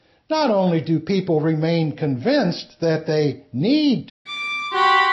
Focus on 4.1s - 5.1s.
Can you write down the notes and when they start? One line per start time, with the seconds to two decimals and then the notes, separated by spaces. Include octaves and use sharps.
4.27 D6
4.72 F#4 G4 B5 C6